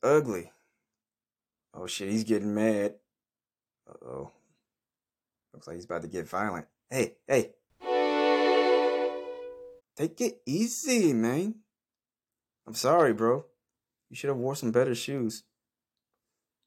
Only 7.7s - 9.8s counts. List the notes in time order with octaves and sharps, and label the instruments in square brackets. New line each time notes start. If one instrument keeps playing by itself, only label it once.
[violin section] D4 F#4 A4 B4